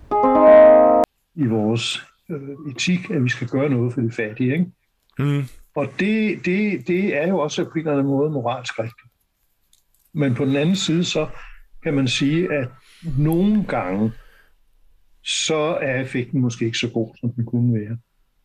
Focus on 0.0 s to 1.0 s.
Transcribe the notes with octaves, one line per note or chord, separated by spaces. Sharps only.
G#4
C4
D#4
A#3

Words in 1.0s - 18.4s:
i vores øh, etik, at vi skal gøre noget for de fattige. Ikke? Mm. Og det, det, det er jo også på en eller anden måde moralsk rigtigt. Men på den anden side, så kan man sige, at nogle gange, så er effekten måske ikke så god, som den kunne være.